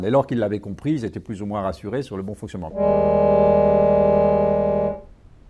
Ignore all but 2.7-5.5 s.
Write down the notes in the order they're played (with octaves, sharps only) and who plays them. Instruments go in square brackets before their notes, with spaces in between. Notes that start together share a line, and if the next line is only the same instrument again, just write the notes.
[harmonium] D#2 G3 G#3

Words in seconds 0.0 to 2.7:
Et lors qu'ils l'avaient compris, ils étaient plus ou moins rassurés sur le bon fonctionnement.